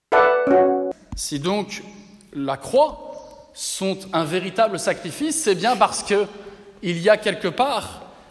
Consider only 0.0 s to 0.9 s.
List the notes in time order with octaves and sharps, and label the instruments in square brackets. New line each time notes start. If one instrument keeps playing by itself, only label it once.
[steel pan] A4 B4 D5 E5 F#5 A5
C#4 F#4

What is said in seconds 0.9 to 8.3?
si donc la croix sont un véritable sacrifice, c'est bien parce qu'il y a quelque part